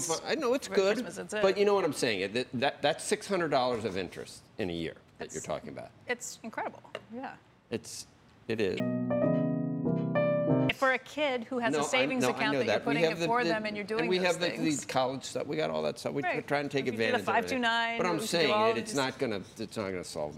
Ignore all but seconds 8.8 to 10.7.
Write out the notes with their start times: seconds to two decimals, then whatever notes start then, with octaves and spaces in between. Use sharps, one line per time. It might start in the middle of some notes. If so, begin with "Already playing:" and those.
Already playing: B2 F#3 A#3 D#5
9.10 D5
9.22 C#3 E3 G#3 B3 D#5
9.84 C3 E3 G3 A#3
10.15 D5
10.47 C3 D#3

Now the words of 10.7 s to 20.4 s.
If for a kid who has No, a I- savings no, account that, you're putting it the- for the- them and you're doing and we have the, things. the college stuff. We got all that stuff. We, Right. are trying to take If you do the advantage. of it. 529, But I'm we can do saying of it's not gonna it's not gonna solve